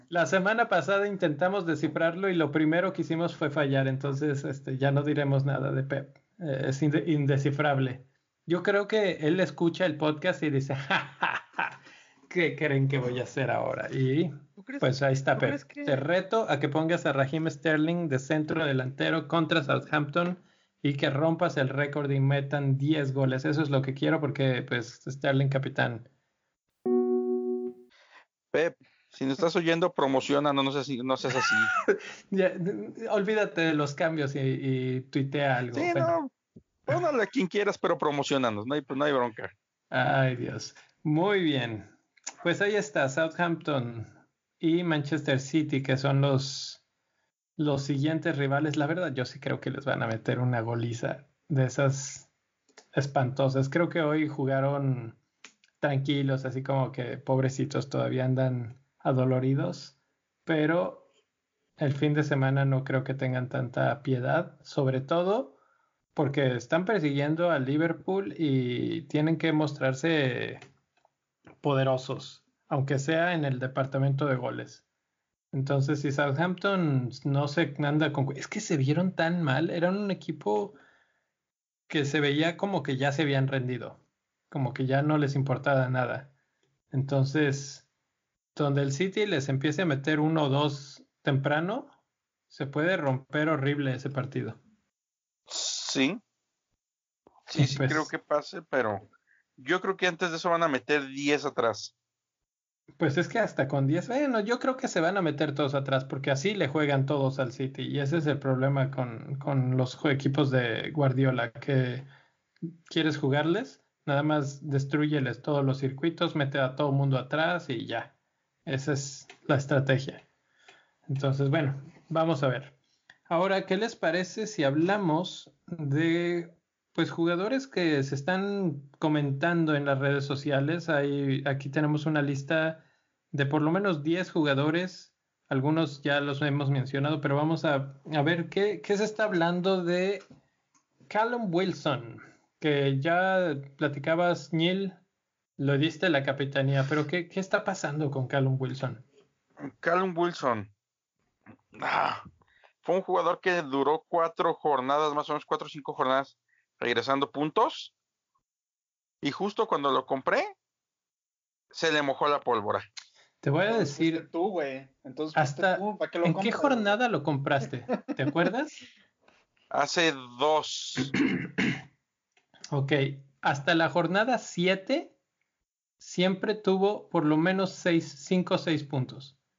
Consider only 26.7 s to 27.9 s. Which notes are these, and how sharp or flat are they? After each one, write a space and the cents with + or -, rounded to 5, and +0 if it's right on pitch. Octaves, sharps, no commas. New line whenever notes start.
B3 -20 F#4 -5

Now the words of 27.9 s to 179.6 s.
Pep, si nos estás oyendo, promociona, no, no, seas, no seas así. olvídate de los cambios y, tuitea algo. Sí, no. Póngale a quien quieras, pero promocionanos, no hay, no hay bronca. Ay, Dios. Muy bien. Pues ahí está, Southampton y Manchester City, que son los, los siguientes rivales. La verdad, yo sí creo que les van a meter una goliza de esas espantosas. Creo que hoy jugaron tranquilos, así como que pobrecitos todavía andan adoloridos, pero el fin de semana no creo que tengan tanta piedad, sobre todo porque están persiguiendo a Liverpool y tienen que mostrarse poderosos, aunque sea en el departamento de goles. Entonces, si Southampton no se anda con... Es que se vieron tan mal, eran un equipo que se veía como que ya se habían rendido, como que ya no les importaba nada. Entonces, donde el City les empiece a meter uno o dos temprano, se puede romper horrible ese partido. Sí. Sí, sí pues creo que pase, pero yo creo que antes de eso van a meter 10 atrás. Pues es que hasta con 10, bueno, yo creo que se van a meter todos atrás porque así le juegan todos al City y ese es el problema con, con los equipos de Guardiola, que quieres jugarles, nada más destruyeles todos los circuitos, mete a todo el mundo atrás y ya. Esa es la estrategia. Entonces, bueno, vamos a ver. Ahora, ¿qué les parece si hablamos de pues jugadores que se están comentando en las redes sociales? Hay, aquí tenemos una lista de por lo menos 10 jugadores. Algunos ya los hemos mencionado, pero vamos a, ver qué, qué se está hablando de Callum Wilson, que ya platicabas, Neil, lo diste la capitanía, pero ¿qué, qué está pasando con Callum Wilson? Callum Wilson. Ah, fue un jugador que duró cuatro jornadas, más o menos cuatro o cinco jornadas, regresando puntos. Y justo cuando lo compré, se le mojó la pólvora. Te voy a decir. Tú, güey. Entonces, hasta, ¿en qué jornada lo compraste? ¿Te acuerdas? Hace dos. ok. Hasta la jornada 7 siempre tuvo por lo menos 5 o 6 puntos.